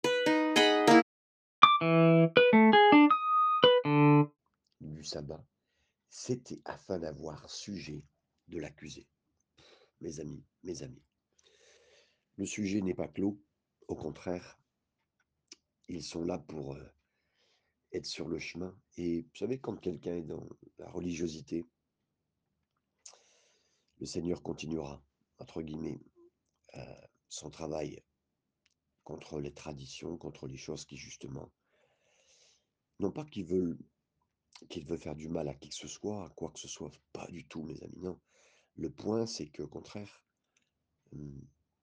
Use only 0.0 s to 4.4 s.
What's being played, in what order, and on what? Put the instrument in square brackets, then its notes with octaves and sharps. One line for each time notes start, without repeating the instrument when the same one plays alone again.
[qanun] B4
D#4
G#4 D#5 F#5 B5
A#3 E4
[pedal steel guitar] D6
E3
B4
A3
G#4
D4
D#6
B4
D3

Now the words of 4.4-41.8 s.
du sabbat. C'était afin d'avoir sujet de l'accuser. Mes amis, mes amis, le sujet n'est pas clos, au contraire, ils sont là pour euh, être sur le chemin. Et vous savez, quand quelqu'un est dans la religiosité, le Seigneur continuera, entre guillemets, euh, son travail contre les traditions, contre les choses qui, justement, non pas qu'il veut, qu'il veut faire du mal à qui que ce soit, à quoi que ce soit, pas du tout, mes amis, non. Le point, c'est qu'au contraire, hum,